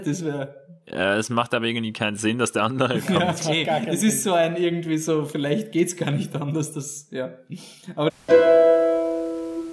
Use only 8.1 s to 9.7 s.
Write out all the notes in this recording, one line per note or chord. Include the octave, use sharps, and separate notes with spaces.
E4 B4 C5 E5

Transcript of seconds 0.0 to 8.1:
das wäre. Ja, es macht aber irgendwie keinen Sinn, dass der andere kommt. Ja, okay. Es ist so ein irgendwie so, vielleicht geht's gar nicht anders, das, ja. Aber